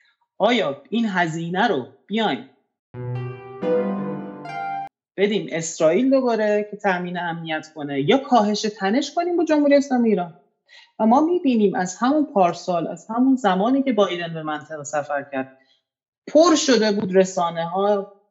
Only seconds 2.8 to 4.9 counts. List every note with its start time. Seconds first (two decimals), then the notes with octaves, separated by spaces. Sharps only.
2.94 B2
3.15 G4
3.61 F3 G3 B3 D#4 F4 B4
3.98 D3
4.45 F5 G5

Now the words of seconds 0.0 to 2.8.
آیا این هزینه رو بیایم